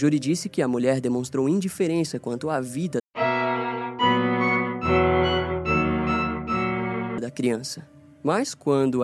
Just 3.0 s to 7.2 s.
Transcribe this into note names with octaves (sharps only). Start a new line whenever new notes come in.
B2 A#3 E5
A#2 F#3 B3 B5
C#6
E2 B2 F#3 E6
F#6
D#2 D#3 F#3 A#3 E6
E6
A#2 F#3 A#3 E6